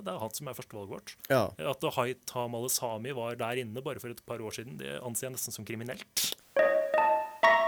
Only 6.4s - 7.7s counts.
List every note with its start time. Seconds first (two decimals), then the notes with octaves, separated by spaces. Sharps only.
6.57 C#5 D#5
6.94 D#5 A5
7.43 E5 A#5 C#6 A#6